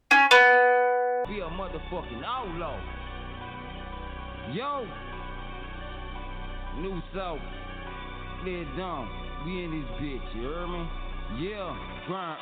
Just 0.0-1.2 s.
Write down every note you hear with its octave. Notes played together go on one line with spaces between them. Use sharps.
C#4
B3